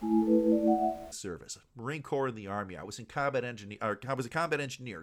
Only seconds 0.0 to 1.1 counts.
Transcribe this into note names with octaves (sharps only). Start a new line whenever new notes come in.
A3 E4 G#5
A4
B4
D5
F#5
E5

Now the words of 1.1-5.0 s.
service, Marine Corps and the Army. I was in combat engineer. I was a combat engineer,